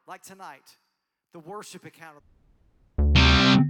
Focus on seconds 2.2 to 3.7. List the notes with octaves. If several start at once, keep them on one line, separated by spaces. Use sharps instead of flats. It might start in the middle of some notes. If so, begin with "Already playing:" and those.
D2
C3 G3
C4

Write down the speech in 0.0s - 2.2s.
like tonight, the worship encounter,